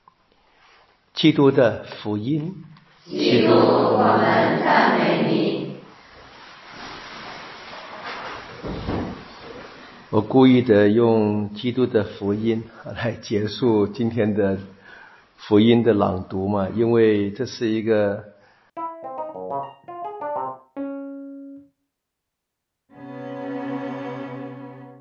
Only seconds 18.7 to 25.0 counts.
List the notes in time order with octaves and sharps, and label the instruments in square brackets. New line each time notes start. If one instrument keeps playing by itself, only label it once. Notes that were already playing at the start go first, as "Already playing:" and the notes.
[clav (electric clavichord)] E4
C4
D#4
F#2
C#3
A#5
F4
G#4
D4
C3
[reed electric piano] C#4
[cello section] C3 B3 C#4